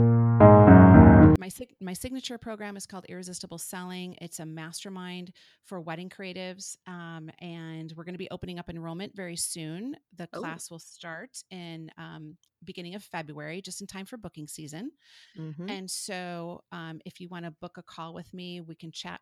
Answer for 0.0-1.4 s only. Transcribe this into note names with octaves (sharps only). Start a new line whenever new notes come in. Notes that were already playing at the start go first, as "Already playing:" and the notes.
Already playing: A#2 A#3
G#2 G#3
F#2 F#3
D#2 D#3
D#3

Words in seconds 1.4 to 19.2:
my my my signature program is called Irresistible Selling. It's a mastermind for wedding creatives, um, and we're going to be opening up enrollment very soon. The oh. class will start in um, beginning of February, just in time for booking season. Mm-hmm. And so, um, if you want to book a call with me, we can chat